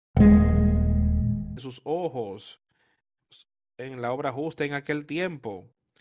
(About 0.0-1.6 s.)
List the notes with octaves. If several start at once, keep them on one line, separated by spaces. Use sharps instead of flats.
D#1 G#3